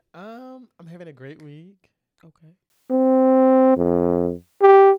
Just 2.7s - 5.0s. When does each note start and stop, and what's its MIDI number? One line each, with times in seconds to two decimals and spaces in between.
2.91 3.74 60
3.77 4.33 41
4.62 4.91 67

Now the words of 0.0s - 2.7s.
Um, I'm having a great week. Okay.